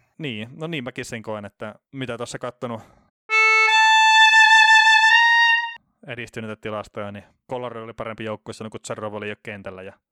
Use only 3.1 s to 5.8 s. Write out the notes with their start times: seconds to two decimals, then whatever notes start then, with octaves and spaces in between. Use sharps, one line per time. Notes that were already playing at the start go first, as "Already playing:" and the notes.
3.31 A4
3.67 A5
5.11 A#5